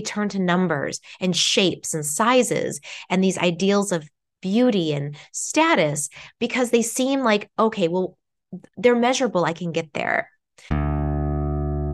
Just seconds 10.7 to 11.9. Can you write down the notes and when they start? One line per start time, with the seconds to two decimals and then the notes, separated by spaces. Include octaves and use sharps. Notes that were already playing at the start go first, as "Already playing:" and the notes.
10.71 D2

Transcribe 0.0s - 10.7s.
turn to numbers and shapes and sizes and these ideals of beauty and status because they seem like, okay, well, they're measurable. I can get there.